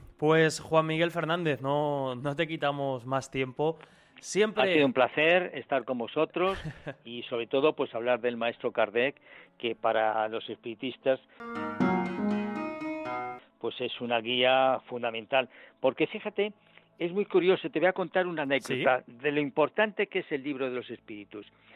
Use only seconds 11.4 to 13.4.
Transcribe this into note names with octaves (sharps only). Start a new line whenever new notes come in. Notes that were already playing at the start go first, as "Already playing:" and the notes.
Already playing: A#3
G#2
A#2 F#3
A#2
G#3
A#2
D#4
D#4
B2